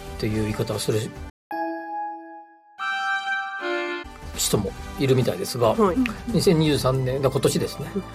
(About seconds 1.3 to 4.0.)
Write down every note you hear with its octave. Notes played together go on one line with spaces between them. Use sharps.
E4 G#5
G5 D6 E6 F6
D4 F4